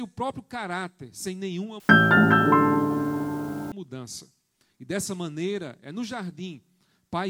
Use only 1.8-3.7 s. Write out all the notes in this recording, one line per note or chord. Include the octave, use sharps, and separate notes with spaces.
A1 E6 G6
F6 A6
A1
E6 G6
D3
C6 E6